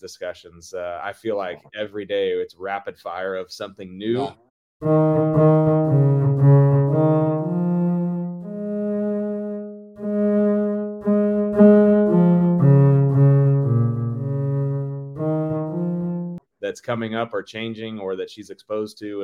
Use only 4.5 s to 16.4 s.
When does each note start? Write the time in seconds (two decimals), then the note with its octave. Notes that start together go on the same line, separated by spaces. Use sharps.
4.83 D#3
5.35 D#3
5.87 C#3
6.39 C#3
6.89 D#3
7.42 F3
8.45 G#3
10.00 G#3
11.03 G#3
11.55 G#3
12.08 F3
12.59 C#3
13.11 C#3
13.63 A#2
14.14 C#3
15.18 D#3
15.69 F3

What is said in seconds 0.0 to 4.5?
discussions. Uh, I feel like every day it's rapid fire of something new